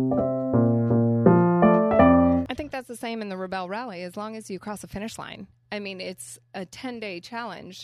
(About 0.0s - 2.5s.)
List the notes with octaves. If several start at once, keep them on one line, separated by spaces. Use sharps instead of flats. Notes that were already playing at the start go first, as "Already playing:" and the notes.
Already playing: C3
D5
C4 E5
A#2
A#2
F3
A3 D5
E5
F2 D5